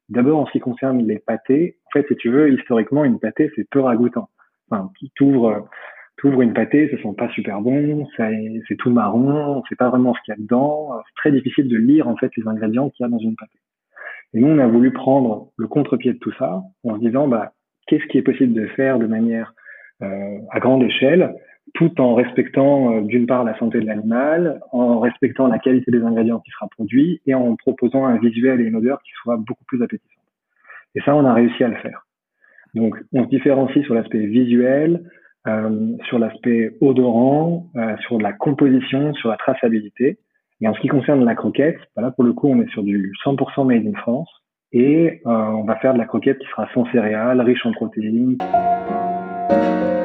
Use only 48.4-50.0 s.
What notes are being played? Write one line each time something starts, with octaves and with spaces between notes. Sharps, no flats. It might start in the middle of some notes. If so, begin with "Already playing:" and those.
Already playing: F#3 C#4 F4 A#4 F#5
F5
F#3 C#4 F4 A#4
F#3 A#3 D#4 F#4 C#5
C5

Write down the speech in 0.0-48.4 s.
D'abord, en ce qui concerne les pâtés, en fait, si tu veux, historiquement, une pâté, c'est peu ragoûtant. Enfin, t'ouvres, t'ouvres une pâté, ça sent pas super bon, c'est tout marron, on sait pas vraiment ce qu'il y a dedans. C'est très difficile de lire, en fait, les ingrédients qu'il y a dans une pâté. Et nous, on a voulu prendre le contre-pied de tout ça en se disant, bah, qu'est-ce qui est possible de faire de manière euh, à grande échelle tout en respectant euh, d'une part la santé de l'animal, en respectant la qualité des ingrédients qui sera produit et en proposant un visuel et une odeur qui soit beaucoup plus appétissante. Et ça, on a réussi à le faire. Donc, on se différencie sur l'aspect visuel, euh, sur l'aspect odorant, euh, sur la composition, sur la traçabilité. Et en ce qui concerne la croquette, bah là pour le coup, on est sur du 100% made in France et euh, on va faire de la croquette qui sera sans céréales, riche en protéines,